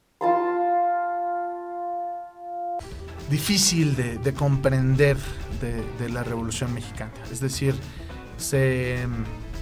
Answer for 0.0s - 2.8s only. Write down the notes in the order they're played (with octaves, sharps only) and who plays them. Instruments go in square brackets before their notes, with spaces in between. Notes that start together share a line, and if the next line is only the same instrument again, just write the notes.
[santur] F4 A5 C6